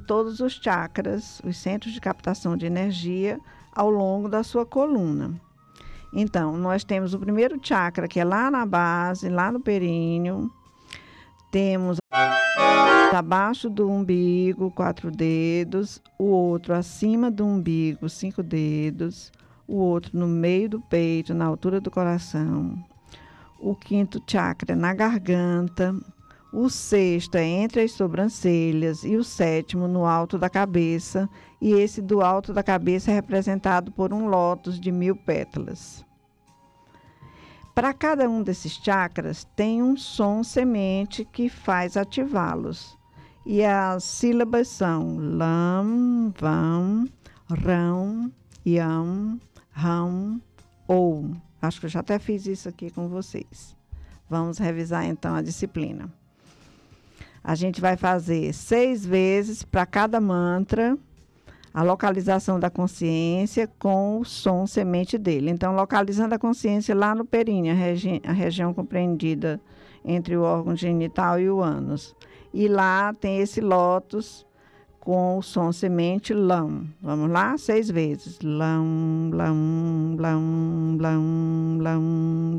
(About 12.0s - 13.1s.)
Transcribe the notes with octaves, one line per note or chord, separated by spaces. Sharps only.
C3 E5 F#5 G5 C#6
E5 G6
E3 G#3 C#4 D5 C#6 D#6
E3 F4 G4 A#4 C#5 G6